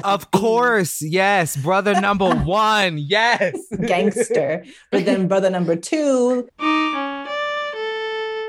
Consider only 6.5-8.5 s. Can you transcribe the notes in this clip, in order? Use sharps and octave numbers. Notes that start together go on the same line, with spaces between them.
D#4 D6
C#4
D5
A4